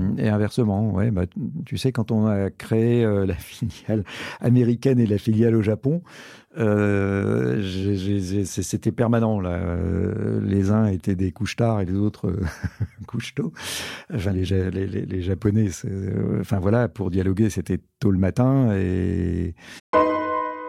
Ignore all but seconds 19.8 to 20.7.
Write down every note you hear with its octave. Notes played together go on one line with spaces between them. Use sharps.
D#4 B4 C6